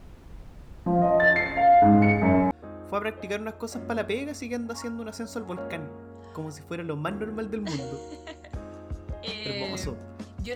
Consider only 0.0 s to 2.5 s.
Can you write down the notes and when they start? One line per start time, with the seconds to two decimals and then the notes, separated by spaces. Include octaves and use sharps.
0.86 F3
1.02 D#5
1.20 A6
1.36 C7
1.57 F5
1.82 G#2
2.02 C#7
2.22 F#2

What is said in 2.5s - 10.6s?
fue a practicar unas cosas para la pega, así que anda haciendo un ascenso al volcán, como si fuera lo más normal del mundo. Eh, Hermoso. Yo